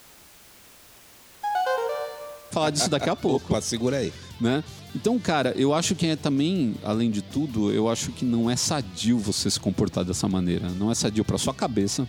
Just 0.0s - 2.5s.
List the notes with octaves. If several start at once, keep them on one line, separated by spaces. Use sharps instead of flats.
G#5
F#5
C5
A#4
D5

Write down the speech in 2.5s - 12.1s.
falar disso daqui a pouco Opa, segura aí. né? Então, cara, eu acho que é também, além de tudo, eu acho que não é sadio você se comportar dessa maneira. Não é sadio pra sua cabeça,